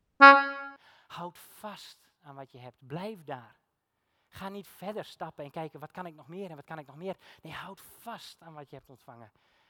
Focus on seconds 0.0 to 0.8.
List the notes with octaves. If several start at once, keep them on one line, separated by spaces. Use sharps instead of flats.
C#4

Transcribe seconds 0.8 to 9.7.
Houd vast aan wat je hebt. Blijf daar. Ga niet verder stappen en kijken wat kan ik nog meer en wat kan ik nog meer. Nee, houd vast aan wat je hebt ontvangen.